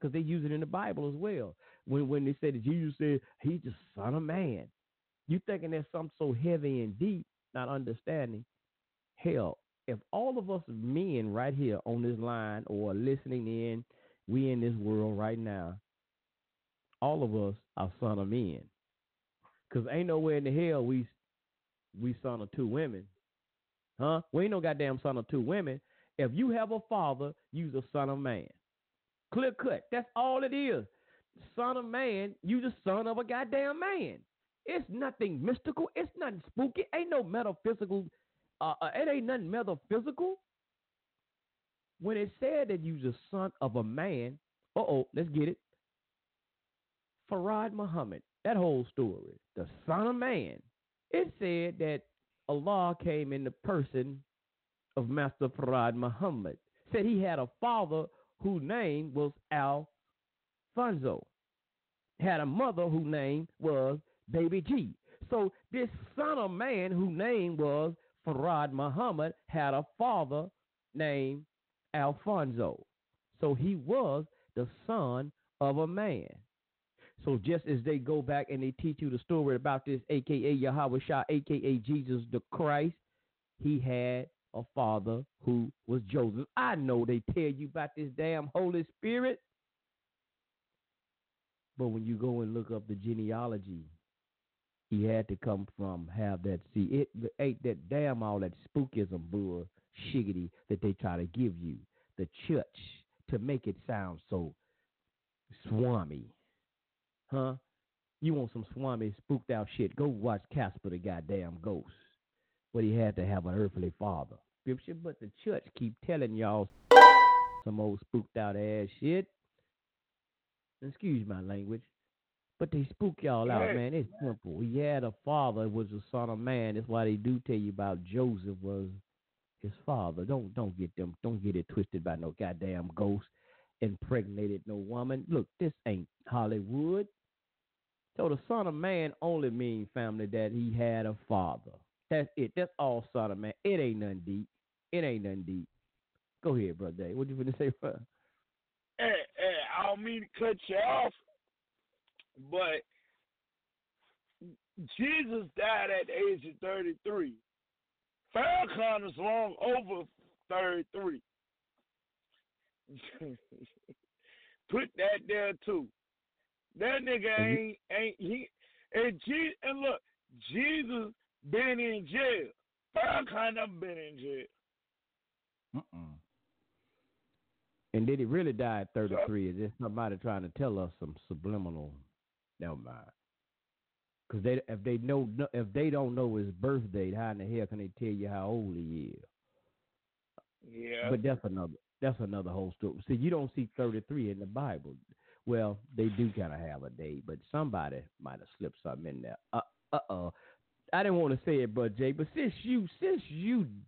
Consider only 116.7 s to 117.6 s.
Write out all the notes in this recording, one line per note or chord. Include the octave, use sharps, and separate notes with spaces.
B4
G5
B5